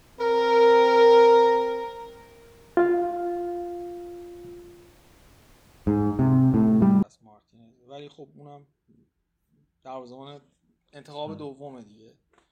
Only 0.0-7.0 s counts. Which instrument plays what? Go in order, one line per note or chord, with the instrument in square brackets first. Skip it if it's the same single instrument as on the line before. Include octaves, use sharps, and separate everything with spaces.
[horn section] C4 A#4
[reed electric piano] F4 F5
[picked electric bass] G#2
C3
A2
G3